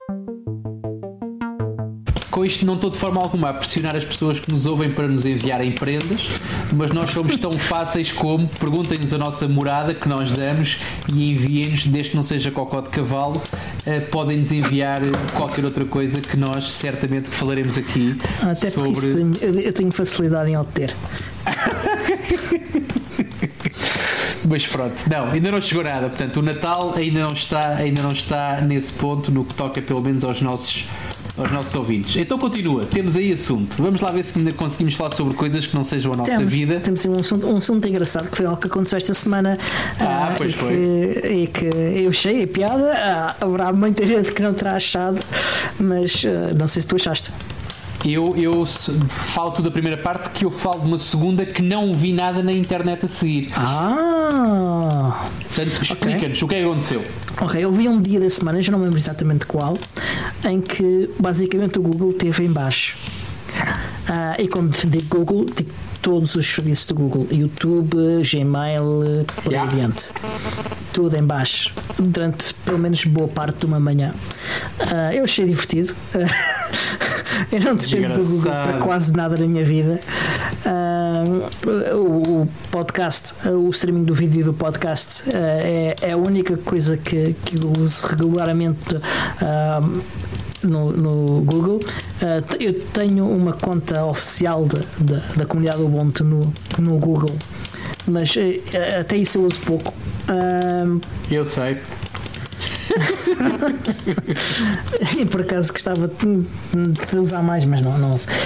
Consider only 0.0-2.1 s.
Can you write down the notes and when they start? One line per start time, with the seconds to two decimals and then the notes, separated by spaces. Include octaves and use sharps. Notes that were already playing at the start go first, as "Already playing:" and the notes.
Already playing: C5
0.09 G3
0.28 A#3
0.47 A2
0.65 A2
0.84 A2
1.03 G3
1.22 A#3
1.41 A#3
1.60 A2
1.79 A2